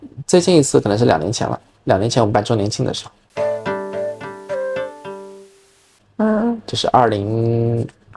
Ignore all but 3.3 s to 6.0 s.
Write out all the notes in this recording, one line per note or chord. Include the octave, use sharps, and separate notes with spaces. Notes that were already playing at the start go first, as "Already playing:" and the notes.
A2 D5
G3 D4
A2 D5
G3 D4
G3 C5 D5
D4 A4
G3